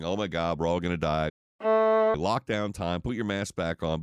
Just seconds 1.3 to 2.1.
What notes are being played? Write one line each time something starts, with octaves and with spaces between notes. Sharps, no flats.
A3